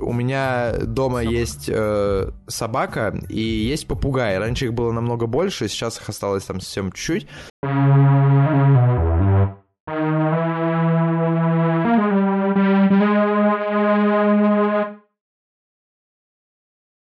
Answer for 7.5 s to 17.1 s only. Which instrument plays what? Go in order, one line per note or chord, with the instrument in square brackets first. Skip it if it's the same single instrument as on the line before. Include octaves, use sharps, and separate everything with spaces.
[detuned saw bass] C#3
D#3
C#3
B2
E2
G2
D#3
E3
A#3
G#3
G3
G3
G3
G#3